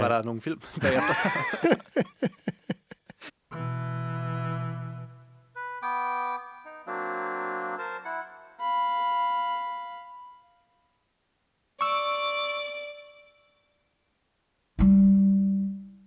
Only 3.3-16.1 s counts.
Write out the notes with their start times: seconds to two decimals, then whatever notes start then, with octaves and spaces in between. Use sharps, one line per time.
3.51 B2 E3
5.55 B4
5.82 B3 G5 D6
6.65 D#4
6.86 F#3 A#3 C4 D4
7.78 A#4 C5 A5
8.05 E4 F#5
8.60 F5 B5
11.81 D5 C#6 D6 E6
14.79 G3 E4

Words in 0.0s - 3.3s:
var der nogle film bagefter.